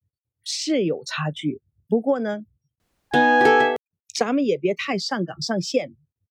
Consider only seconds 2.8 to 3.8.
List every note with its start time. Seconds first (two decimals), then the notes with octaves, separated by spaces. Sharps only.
3.14 B3 D#4 G#5
3.41 G4 A4
3.60 E5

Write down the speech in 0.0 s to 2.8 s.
：“是有差距，不过呢，